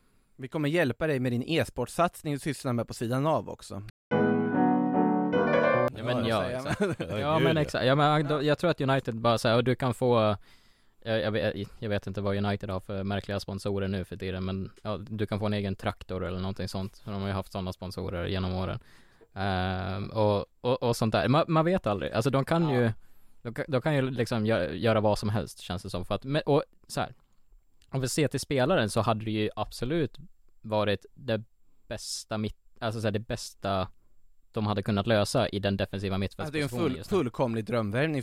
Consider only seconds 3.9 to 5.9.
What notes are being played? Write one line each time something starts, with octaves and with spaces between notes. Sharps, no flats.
A2 E3 G#3 B3 B4
D3 F#3 B3
D3 F#3 A3
D#3 G3 A#3 B4
D5
B4 C#5
C5 D5
B2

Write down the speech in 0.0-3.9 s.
Vi kommer hjälpa dig med din e-sportsatsning du sysslar med på sidan av också.